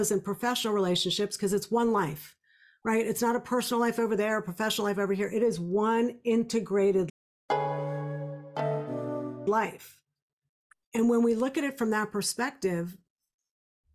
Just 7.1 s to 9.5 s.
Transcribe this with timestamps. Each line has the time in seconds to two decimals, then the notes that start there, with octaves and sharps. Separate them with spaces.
7.50 D3 G#4 A4 B4 C#5
8.57 D3 A3 B3 A4 D#5
8.88 B2 D4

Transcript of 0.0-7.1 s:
as in professional relationships, because it's one life right? It's not a personal life over there, a professional life over here. It is one integrated